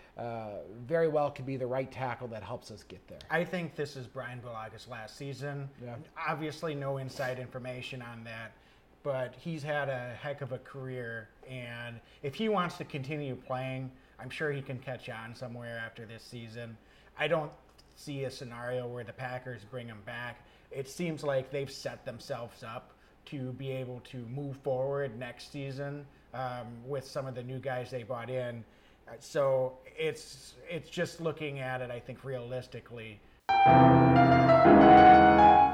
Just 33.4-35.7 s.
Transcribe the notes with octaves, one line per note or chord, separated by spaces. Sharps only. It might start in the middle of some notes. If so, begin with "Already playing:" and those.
G5
F1 E2 C3
F5
F5
E5
D#2 C#3 E3 G#3
F#5
F#5
F#5
G#5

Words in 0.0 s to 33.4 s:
uh, very well could be the right tackle that helps us get there. I think this is Bryan Bulaga's last season. Yeah. Obviously, no inside information on that, but he's had a heck of a career, and if he wants to continue playing, I'm sure he can catch on somewhere after this season. I don't see a scenario where the Packers bring him back. It seems like they've set themselves up to be able to move forward next season um, with some of the new guys they brought in so it's it's just looking at it, I think, realistically